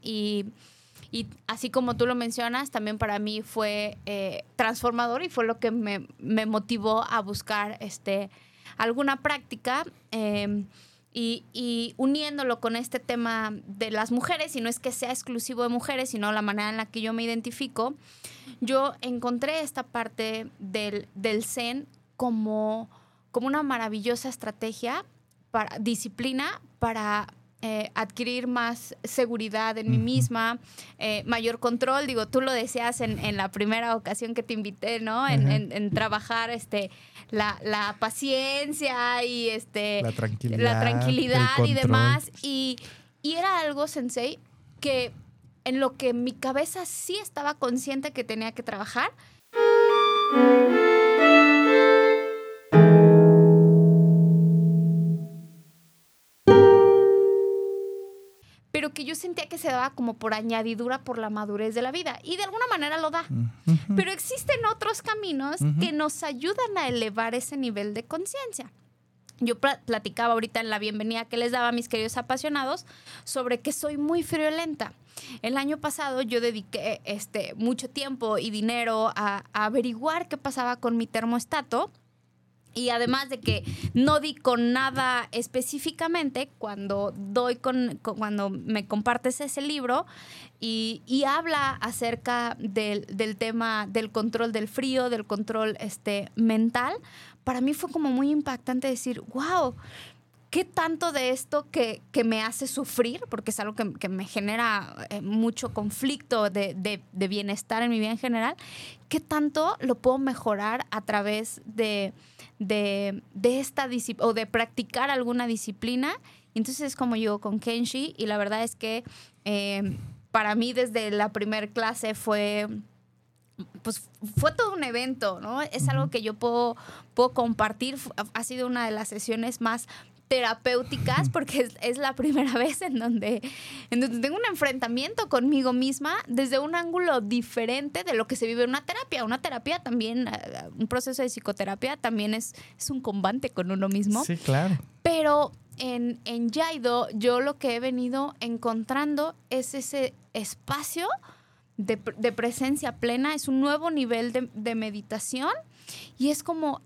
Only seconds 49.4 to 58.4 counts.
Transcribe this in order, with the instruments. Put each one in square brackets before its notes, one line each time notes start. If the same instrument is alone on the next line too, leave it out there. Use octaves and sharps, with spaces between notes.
[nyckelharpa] G#4 A#4
D6
B3 C#4
F4 A4
D4 E5
A4 C5
[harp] D#3 E3 G#3 A3 G4 G#4
[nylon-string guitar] G4 A#4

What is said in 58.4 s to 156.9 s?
pero que yo sentía que se daba como por añadidura por la madurez de la vida. Y de alguna manera lo da. Ujú. Pero existen otros caminos que nos ayudan a elevar ese nivel de conciencia. Yo pla- platicaba ahorita en la bienvenida que les daba a mis queridos apasionados sobre que soy muy friolenta. El año pasado yo dediqué este, mucho tiempo y dinero a, a averiguar qué pasaba con mi termostato. Y además de que no di con nada específicamente, cuando doy con, cuando me compartes ese libro y, habla acerca del, del tema del control del frío, del control este, mental, para mí fue como muy impactante decir, wow, ¿qué tanto de esto que, que me hace sufrir? Porque es algo que, que me genera eh, mucho conflicto de- de bienestar en mi vida en general. ¿Qué tanto lo puedo mejorar a través de, de, de esta disciplina o de practicar alguna disciplina? Entonces es como yo con Kenshi y la verdad es que eh, para mí desde la primer clase fue pues fue todo un evento, ¿no? Es algo que yo puedo, puedo compartir. Ha sido una de las sesiones más terapéuticas porque es, es la primera vez en donde, en donde tengo un enfrentamiento conmigo misma desde un ángulo diferente de lo que se vive en una terapia. Una terapia también, eh, un proceso de psicoterapia también es, es un combate con uno mismo. Sí, claro. Pero en, en Yaido yo lo que he venido encontrando es ese espacio de, de presencia plena, es un nuevo nivel de, de meditación y es como